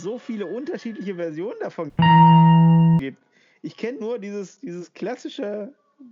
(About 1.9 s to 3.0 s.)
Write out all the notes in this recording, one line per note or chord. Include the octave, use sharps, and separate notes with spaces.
E3 A#5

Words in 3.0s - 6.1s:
gibt. Ich kenne nur dieses, dieses klassische,